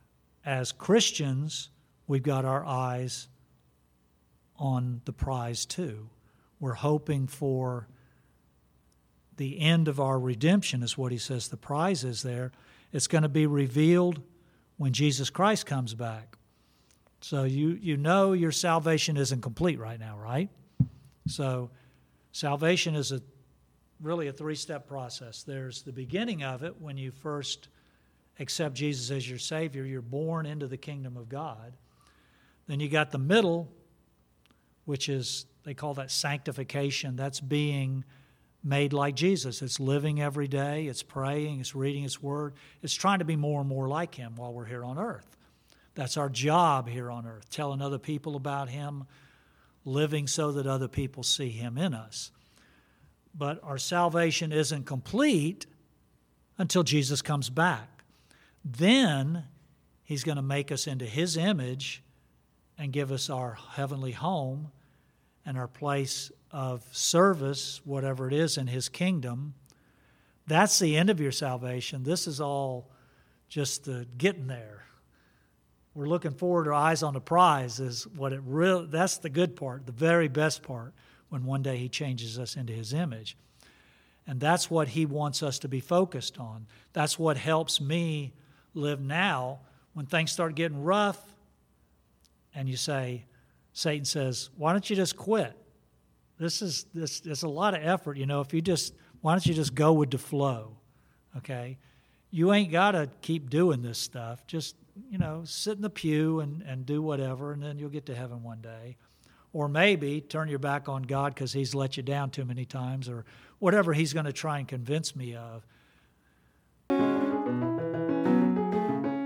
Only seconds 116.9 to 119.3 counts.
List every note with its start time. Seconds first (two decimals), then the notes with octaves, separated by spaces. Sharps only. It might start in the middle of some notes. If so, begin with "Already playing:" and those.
Already playing: C#4 F#4
116.99 G#3
117.15 D4
117.31 G#4
117.46 B2
117.62 E4
117.78 E3
117.94 E3
118.09 C#4
118.25 F#3 B3
118.42 F#3
118.56 G#4
118.72 A3 G#4
118.88 C#3
119.04 C#4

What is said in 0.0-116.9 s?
as Christians, we've got our eyes on the prize too. We're hoping for the end of our redemption, is what he says the prize is there. It's going to be revealed when Jesus Christ comes back. So, you, you know your salvation isn't complete right now, right? So, salvation is a really a three step process. There's the beginning of it when you first accept Jesus as your Savior, you're born into the kingdom of God. Then you got the middle, which is, they call that sanctification. That's being made like Jesus. It's living every day, it's praying, it's reading His Word, it's trying to be more and more like Him while we're here on earth. That's our job here on earth, telling other people about Him, living so that other people see Him in us but our salvation isn't complete until Jesus comes back. Then he's going to make us into his image and give us our heavenly home and our place of service, whatever it is, in his kingdom. That's the end of your salvation. This is all just the getting there. We're looking forward, our eyes on the prize is what it really, that's the good part, the very best part when one day He changes us into His image. And that's what He wants us to be focused on. That's what helps me live now when things start getting rough and you say, Satan says, why don't you just quit? This is this is a lot of effort, you know, if you just why don't you just go with the flow? Okay? You ain't gotta keep doing this stuff. Just, you know, sit in the pew and, and do whatever, and then you'll get to heaven one day. Or maybe turn your back on God because He's let you down too many times, or whatever He's going to try and convince me of.